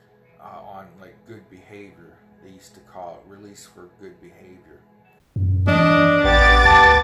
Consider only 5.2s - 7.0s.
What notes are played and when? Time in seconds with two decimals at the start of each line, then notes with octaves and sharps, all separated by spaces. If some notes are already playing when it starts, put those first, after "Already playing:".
5.36 F#2
5.67 E3 D4 D#5
6.24 A1 B3 G4 D6 A6
6.65 D2 A5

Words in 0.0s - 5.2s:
uh, on like good behavior. They used to call it release for good behavior.